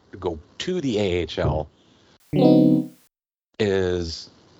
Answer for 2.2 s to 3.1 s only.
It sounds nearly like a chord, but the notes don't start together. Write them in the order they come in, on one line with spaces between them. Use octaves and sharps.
D3 F#3 C4 B3 D#4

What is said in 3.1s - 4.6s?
is